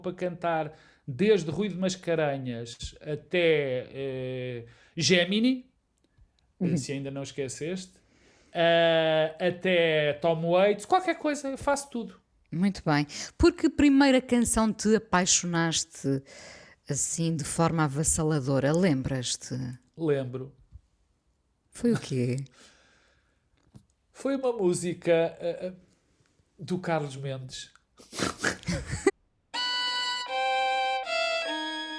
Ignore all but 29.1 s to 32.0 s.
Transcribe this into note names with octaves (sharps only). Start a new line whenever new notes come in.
B5 F#6
C5 G5
E5 F5
D#4 G#6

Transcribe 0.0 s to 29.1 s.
para cantar desde Rui de Mascarenhas até eh, Gemini, Uhum. se ainda não esqueceste, eh, até Tom Waits, qualquer coisa, eu faço tudo. Muito bem. Por que primeira canção te apaixonaste assim de forma avassaladora? Lembras-te? Lembro. Foi o quê? Foi uma música eh, do Carlos Mendes.